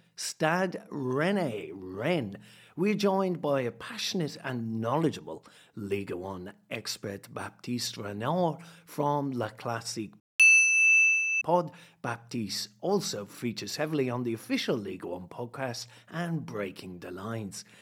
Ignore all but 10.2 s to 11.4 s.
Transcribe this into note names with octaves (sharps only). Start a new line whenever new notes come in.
E7